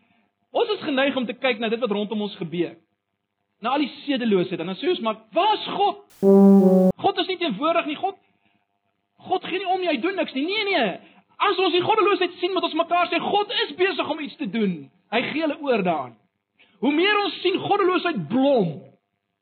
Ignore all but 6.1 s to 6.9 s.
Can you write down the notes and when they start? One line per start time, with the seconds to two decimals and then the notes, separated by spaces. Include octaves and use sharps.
6.23 G3
6.61 F#3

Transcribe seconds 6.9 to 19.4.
God is nie teenwoordig nie. God God gee nie om nie, hy doen niks nie." Nee nee. As ons die goddeloosheid sien met ons mekaar sê God is besig om iets te doen. Hy gee hulle oor daaraan. Hoe meer ons sien goddeloosheid blom,